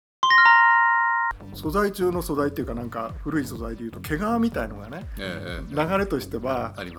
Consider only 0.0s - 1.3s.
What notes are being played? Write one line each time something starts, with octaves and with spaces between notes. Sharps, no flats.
C6
A#6
F6
A#5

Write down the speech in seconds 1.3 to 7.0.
素材中の素材っていうかなんか古い素材でいうと毛皮みたいのがねええ流れとしては